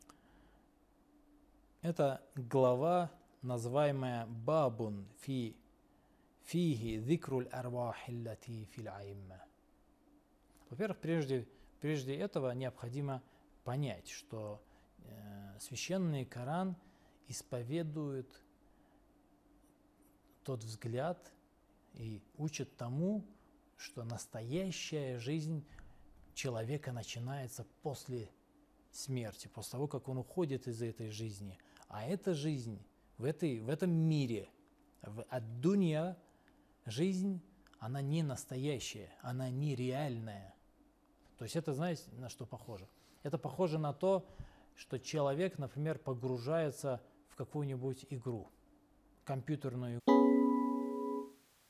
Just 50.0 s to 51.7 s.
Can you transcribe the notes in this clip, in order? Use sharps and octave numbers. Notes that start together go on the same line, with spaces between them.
B3 C#4 G#4 B5